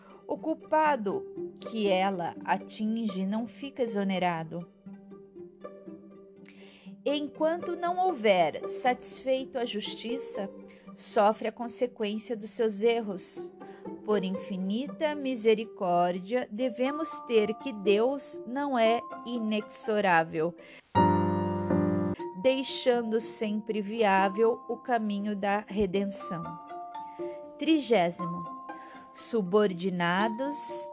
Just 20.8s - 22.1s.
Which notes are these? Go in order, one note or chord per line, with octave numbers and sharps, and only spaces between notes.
G2 F3 D4 A#5
G2 F3 D4